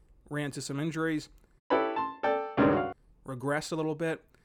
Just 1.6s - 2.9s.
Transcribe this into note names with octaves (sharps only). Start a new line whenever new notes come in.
E4 G4 A4 B4 C#5 B5
A5 C6
A4 D5 G5
C#2 G2 D#3 G#3 D5
F#4 F5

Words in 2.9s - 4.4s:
regressed a little bit.